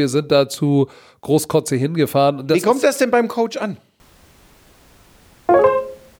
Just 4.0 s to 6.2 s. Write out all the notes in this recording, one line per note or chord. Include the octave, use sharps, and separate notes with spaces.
F4
C#5
G#4
C5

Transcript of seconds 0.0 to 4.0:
wir sind da zu Großkotze hingefahren. Wie kommt ist, das denn beim Coach an?